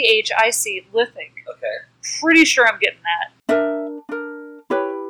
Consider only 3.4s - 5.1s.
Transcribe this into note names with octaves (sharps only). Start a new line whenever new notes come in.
D4 A#4 E5
D4 A#4
E4 G4 B4 C#5